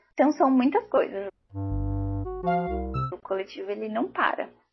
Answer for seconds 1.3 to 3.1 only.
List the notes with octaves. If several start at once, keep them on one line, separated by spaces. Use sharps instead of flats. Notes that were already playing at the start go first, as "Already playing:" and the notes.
G2
G1
F#4
F3 F#4 F5
C2
C3 E6